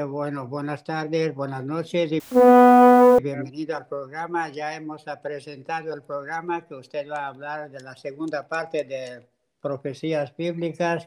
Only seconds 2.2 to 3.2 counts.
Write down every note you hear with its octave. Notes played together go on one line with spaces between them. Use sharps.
B3